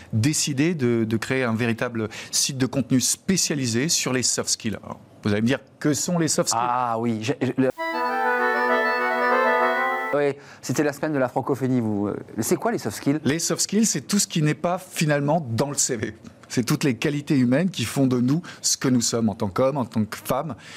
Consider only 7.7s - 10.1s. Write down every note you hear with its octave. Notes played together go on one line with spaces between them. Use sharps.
E4 B5
B3 A5
A5
A4 G5
B3 B4
F#4 A4
B3 D5
A4 E5
B3 A5
F#4 F#5
E5
B3
D5
A4 C5
B3 E5
F#4 E5
C4
A4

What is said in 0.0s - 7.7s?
décidé de, de, créer un véritable site de contenu spécialisé sur les soft skills. Vous allez me dire, que sont les soft skills Ah oui,